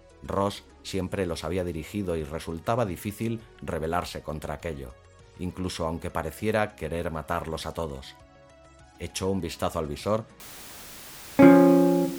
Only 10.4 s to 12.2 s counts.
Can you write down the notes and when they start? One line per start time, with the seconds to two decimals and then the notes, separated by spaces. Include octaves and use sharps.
11.39 F3 C#4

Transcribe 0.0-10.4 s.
Ross siempre los había dirigido y resultaba difícil rebelarse contra aquello, incluso aunque pareciera querer matarlos a todos. Echó un vistazo al visor